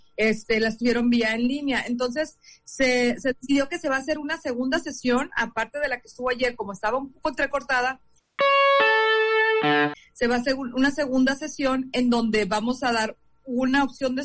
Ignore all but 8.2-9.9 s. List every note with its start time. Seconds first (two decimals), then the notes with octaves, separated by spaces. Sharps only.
8.41 C#5
8.80 A4
9.63 D3